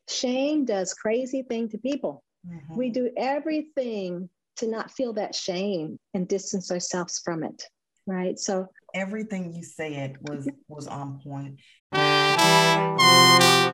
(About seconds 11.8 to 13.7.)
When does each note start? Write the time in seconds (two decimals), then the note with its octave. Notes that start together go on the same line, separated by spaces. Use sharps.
11.94 D3 G4 G6
12.38 E3 G3 E4 A5
12.99 C3 F3 F#4 C6
13.39 G4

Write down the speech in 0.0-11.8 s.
Shame does crazy things to people. Mm-hmm. We do everything to not feel that shame and distance ourselves from it right? So everything you said was was on point.